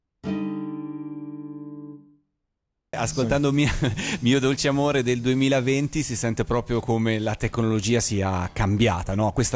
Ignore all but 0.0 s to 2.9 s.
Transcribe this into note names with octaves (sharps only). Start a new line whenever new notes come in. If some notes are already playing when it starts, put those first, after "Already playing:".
D3 G3 D#4 D#5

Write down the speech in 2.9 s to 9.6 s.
ascoltando mia- Mio Dolce Amore del 2020 si sente proprio come la tecnologia sia cambiata, no? Questa